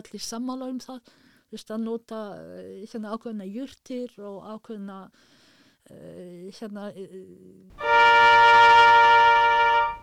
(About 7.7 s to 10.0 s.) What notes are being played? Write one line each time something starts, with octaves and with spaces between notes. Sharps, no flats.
A#4 D5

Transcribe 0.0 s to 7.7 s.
allir sammála um það. Þú veist að nota eh, hérna, ákveðna jurtir og ákveðna hérna